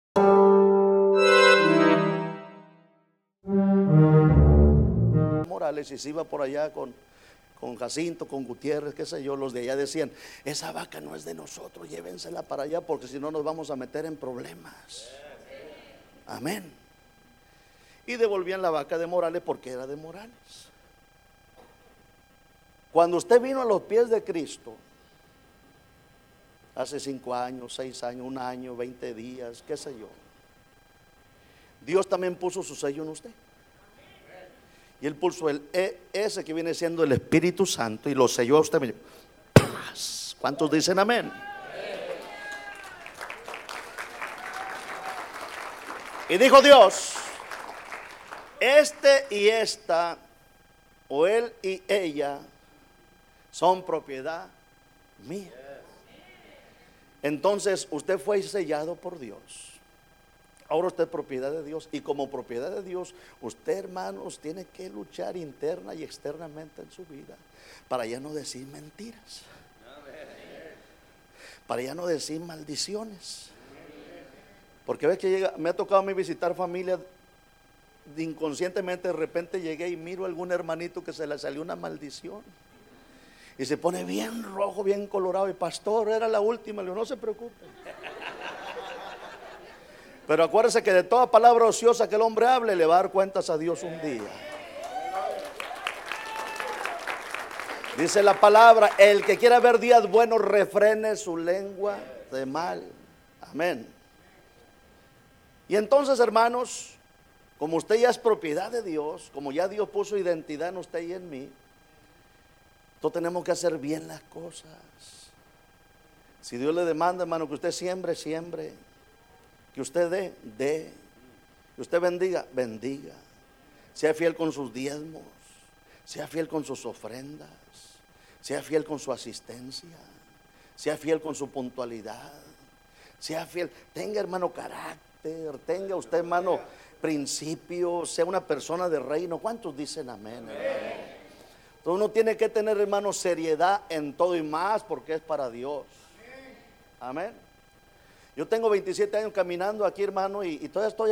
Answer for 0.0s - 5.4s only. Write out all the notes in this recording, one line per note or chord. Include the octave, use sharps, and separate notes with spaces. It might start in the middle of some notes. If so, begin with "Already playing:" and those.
G3 A4
B4 C5 E6
E3 D#4 E4
G3
D#3
D2
A#1
D#3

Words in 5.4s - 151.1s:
Morales, y se iba por allá con, con Jacinto, con Gutiérrez, qué sé yo, los de allá decían, esa vaca no es de nosotros, llévensela para allá porque si no nos vamos a meter en problemas. Amén. Y devolvían la vaca de Morales porque era de Morales. Cuando usted vino a los pies de Cristo, hace cinco años, seis años, un año, veinte días, qué sé yo, Dios también puso su sello en usted. Y él puso el e, ese que viene siendo el Espíritu Santo y lo selló a usted. ¿Cuántos dicen amén? Y dijo Dios, este y esta, o él y ella, son propiedad mía. Entonces usted fue sellado por Dios. Ahora usted es propiedad de Dios y como propiedad de Dios, usted hermanos tiene que luchar interna y externamente en su vida para ya no decir mentiras, para ya no decir maldiciones. Porque ves que llega, me ha tocado mí visitar familias, inconscientemente de repente llegué y miro a algún hermanito que se le salió una maldición. Y se pone bien rojo, bien colorado. Y pastor, era la última. Le digo, no se preocupe. Pero acuérdese que de toda palabra ociosa que el hombre hable, le va a dar cuentas a Dios un día. Dice la palabra, el que quiera ver días buenos, refrene su lengua de mal. Amén. Y entonces, hermanos, como usted ya es propiedad de Dios, como ya Dios puso identidad en usted y en mí, todos tenemos que hacer bien las cosas. Si Dios le demanda, hermano, que usted siembre, siembre. Que usted dé, dé. Que usted bendiga, bendiga. Sea fiel con sus diezmos. Sea fiel con sus ofrendas. Sea fiel con su asistencia. Sea fiel con su puntualidad. Sea fiel. Tenga, hermano, carácter. Tenga usted, hermano, principio. Sea una persona de reino. ¿Cuántos dicen amén, hermano? Entonces uno tiene que tener, hermano, seriedad en todo y más porque es para Dios. Amén. Yo tengo 27 años caminando aquí, hermano, y, todavía estoy